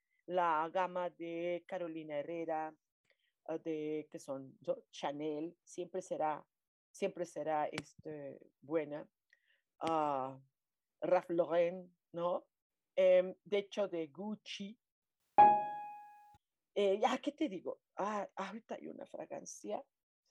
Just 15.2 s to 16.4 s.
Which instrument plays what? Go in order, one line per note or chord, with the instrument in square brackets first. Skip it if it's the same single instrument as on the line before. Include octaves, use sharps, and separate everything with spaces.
[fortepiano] G#5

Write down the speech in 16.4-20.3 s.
Eh, ¿qué te digo? Ah, ahorita hay una fragancia.